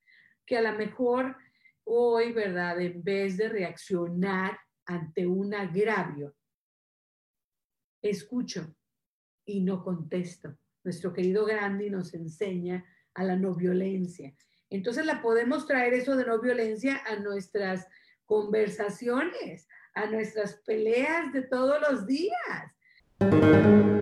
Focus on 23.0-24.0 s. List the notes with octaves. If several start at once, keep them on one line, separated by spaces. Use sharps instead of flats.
G3
D#3
D#3
G3
G#3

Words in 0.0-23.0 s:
Que a lo mejor hoy, ¿verdad? En vez de reaccionar ante un agravio, escucho y no contesto. Nuestro querido Gandhi nos enseña a la no violencia. Entonces la podemos traer eso de no violencia a nuestras conversaciones, a nuestras peleas de todos los días.